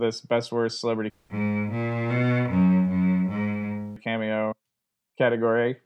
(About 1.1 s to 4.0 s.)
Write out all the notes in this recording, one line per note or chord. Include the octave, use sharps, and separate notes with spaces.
G#2
A#2
B2
F#2
F#2
G#2